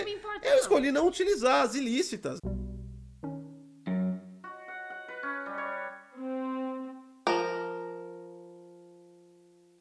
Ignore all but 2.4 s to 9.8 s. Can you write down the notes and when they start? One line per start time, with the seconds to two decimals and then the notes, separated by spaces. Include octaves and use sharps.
2.43 B1 B2 G3
3.23 D#3 C#4
3.87 F#2
4.44 F#4
4.68 F#5
4.90 F#5
5.08 B4
5.23 C#4
5.46 G3
5.58 C#5
6.15 C4
7.27 F3 A#4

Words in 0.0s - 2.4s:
não me importo, eu não. escolhi não utilizar as ilícitas.